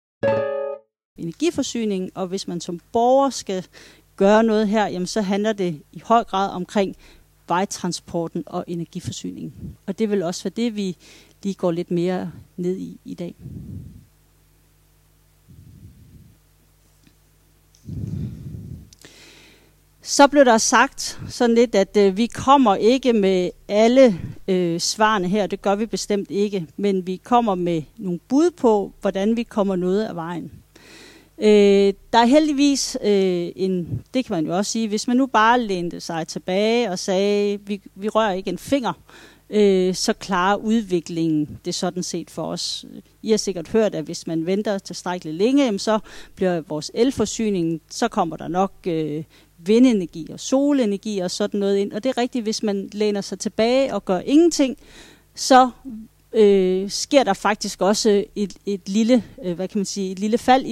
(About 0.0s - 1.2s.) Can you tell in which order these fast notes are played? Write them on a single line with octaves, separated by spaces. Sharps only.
C#5 A5 G#4 D5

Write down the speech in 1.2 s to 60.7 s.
energiforsyningen, og hvis man som borger skal gøre noget her, jamen så handler det i høj grad omkring vejtransporten og energiforsyningen. Og det vil også være det, vi lige går lidt mere ned i i dag. Så blev der sagt sådan lidt, at øh, vi kommer ikke med alle øh, svarene her, det gør vi bestemt ikke, men vi kommer med nogle bud på, hvordan vi kommer noget af vejen. Øh, der er heldigvis øh, en, det kan man jo også sige, hvis man nu bare lænede sig tilbage og sagde, vi, vi rører ikke en finger, øh, så klarer udviklingen det sådan set for os. I har sikkert hørt, at hvis man venter tilstrækkeligt længe, så bliver vores elforsyning, så kommer der nok øh, vindenergi og solenergi og sådan noget ind. Og det er rigtigt, hvis man læner sig tilbage og gør ingenting, så øh, sker der faktisk også et, et lille, øh, hvad kan man sige, et lille fald i